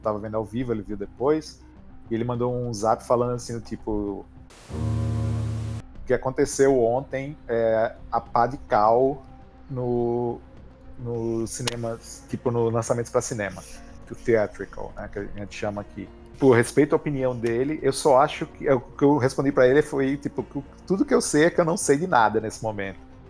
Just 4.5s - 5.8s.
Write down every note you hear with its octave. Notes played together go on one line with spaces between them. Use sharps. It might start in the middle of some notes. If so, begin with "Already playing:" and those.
D#2 A2